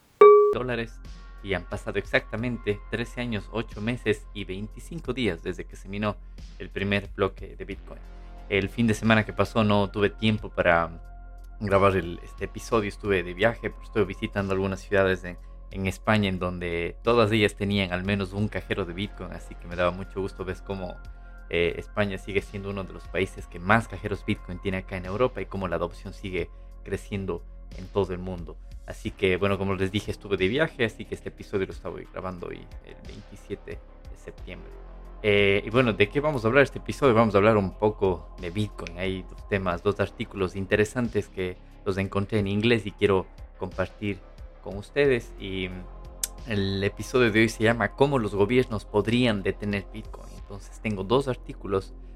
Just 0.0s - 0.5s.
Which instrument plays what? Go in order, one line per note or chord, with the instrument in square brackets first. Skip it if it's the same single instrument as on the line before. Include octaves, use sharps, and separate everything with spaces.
[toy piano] G#4